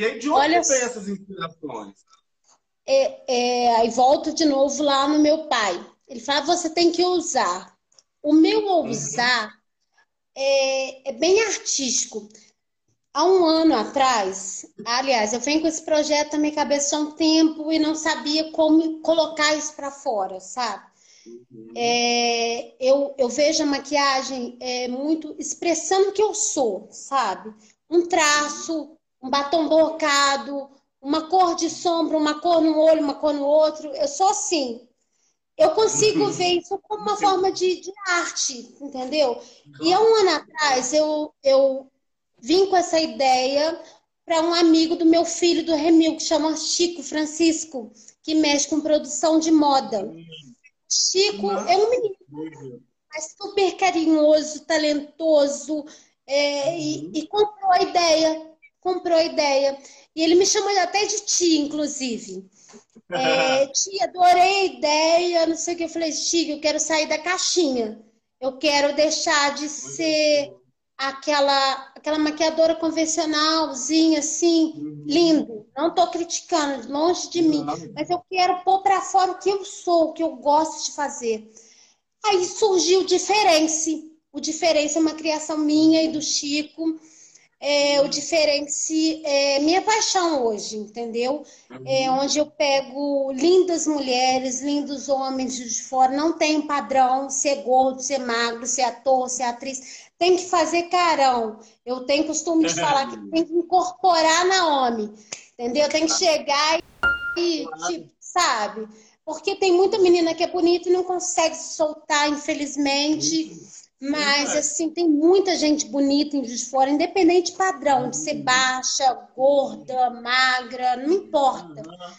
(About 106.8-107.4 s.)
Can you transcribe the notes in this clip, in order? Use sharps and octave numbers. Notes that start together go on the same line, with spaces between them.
F6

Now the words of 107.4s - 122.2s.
e, tipo, sabe? Porque tem muita menina que é bonita e não consegue se soltar, infelizmente. Mas, assim, tem muita gente bonita em Juiz de Fora, independente padrão, de ser baixa, gorda, magra, não importa.